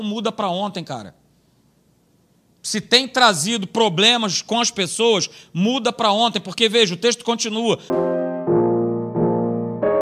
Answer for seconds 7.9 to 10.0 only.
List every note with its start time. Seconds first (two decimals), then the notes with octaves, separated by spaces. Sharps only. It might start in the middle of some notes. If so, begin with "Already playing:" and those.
Already playing: F3 C4 G4 C5 D#5
8.47 A#2 F3 G#3
9.15 A#2 F3 G#3
9.82 G#3 D#4 G#4 C#5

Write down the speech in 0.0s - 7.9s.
muda para ontem, cara. Se tem trazido problemas com as pessoas, muda para ontem, porque veja, o texto continua,